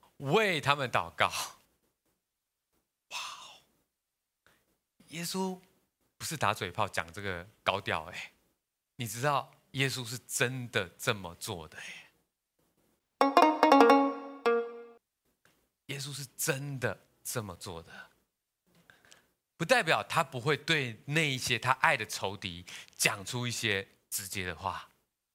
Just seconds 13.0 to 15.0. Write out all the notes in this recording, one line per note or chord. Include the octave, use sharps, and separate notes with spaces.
C#4
F4
D#4
D#4
C#4
A#3
C#4
A#3